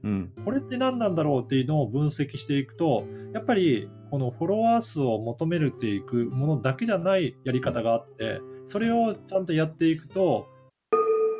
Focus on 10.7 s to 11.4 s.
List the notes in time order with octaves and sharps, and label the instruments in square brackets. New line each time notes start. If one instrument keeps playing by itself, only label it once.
[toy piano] A4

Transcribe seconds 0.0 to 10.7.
うん、これって何なんだろうっていうのを分析していくと、やっぱり、このフォロワー数を求めるっていくものだけじゃないやり方があって、それをちゃんとやっていくと、